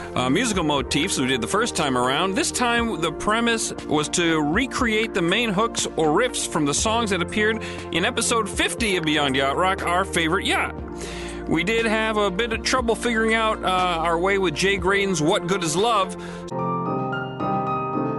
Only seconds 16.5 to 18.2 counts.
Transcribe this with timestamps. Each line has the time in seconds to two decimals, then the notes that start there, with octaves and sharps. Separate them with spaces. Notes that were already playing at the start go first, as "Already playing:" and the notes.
Already playing: C3 F3 A3 A#5
16.59 D6
16.86 C3 D#3 G3 D#6
17.12 F6
17.40 C3 D#3 G3 D#6
17.67 D#6
17.93 C3 D#3 A3 D#6